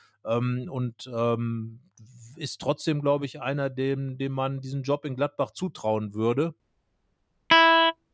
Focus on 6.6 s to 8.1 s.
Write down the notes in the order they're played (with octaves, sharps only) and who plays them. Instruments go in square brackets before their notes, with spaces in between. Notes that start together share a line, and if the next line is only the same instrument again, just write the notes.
[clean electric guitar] E4